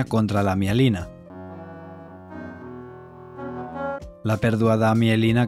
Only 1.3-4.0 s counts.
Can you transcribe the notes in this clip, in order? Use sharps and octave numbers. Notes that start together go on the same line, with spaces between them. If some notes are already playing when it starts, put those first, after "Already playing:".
Already playing: F#2
E3
F#2
F#2
E2 D#4
B2
E2
B2
E2 C#4
B3
E2
C#4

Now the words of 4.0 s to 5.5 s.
la pèrdua de mielina